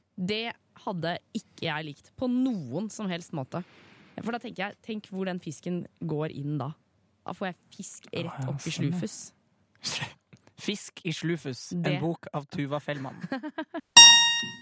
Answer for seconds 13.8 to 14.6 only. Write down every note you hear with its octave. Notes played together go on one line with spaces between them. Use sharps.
A#5